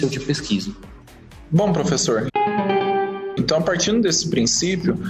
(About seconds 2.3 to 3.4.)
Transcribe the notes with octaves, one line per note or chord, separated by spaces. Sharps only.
G#4
G#3
G3
G4
G4